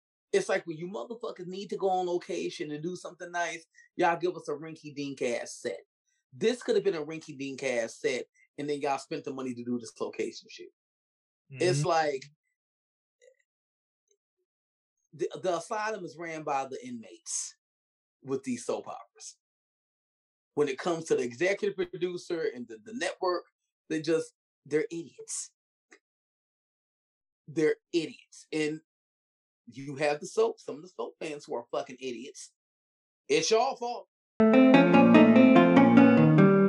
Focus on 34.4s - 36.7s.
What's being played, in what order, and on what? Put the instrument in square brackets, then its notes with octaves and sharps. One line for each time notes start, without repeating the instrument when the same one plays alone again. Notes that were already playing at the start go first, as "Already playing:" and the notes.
Already playing: [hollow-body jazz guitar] A3
C4
F3 C#4
A#2 C#4
A3 D#4
C4
F3 F4
A#2 C#4
B3 C#4
D#3
G3